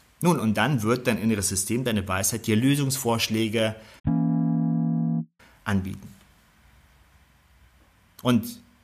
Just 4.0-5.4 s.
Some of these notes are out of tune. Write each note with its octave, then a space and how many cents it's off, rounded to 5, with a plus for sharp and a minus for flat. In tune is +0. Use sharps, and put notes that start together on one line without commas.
E3 +0 A#3 +0 C#4 +0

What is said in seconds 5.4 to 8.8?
anbieten. Und